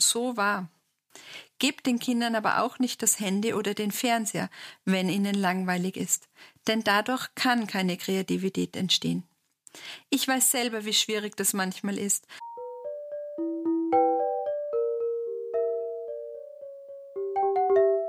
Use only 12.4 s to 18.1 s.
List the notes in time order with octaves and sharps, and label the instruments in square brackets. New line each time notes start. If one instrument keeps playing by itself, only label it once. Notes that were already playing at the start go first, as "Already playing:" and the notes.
Already playing: [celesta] A#5
B4
D5
D5
E4
E4
B4 G5
D5
D5
A#4
A#4
G4
A#4 E5
A#4
D5
C#5
C#5
C#5
G4
G5
G4
F#5
G4
E5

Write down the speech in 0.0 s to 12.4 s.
so wahr. Gebt den Kindern aber auch nicht das Handy oder den Fernseher, wenn ihnen langweilig ist, denn dadurch kann keine Kreativität entstehen. Ich weiß selber, wie schwierig das manchmal ist,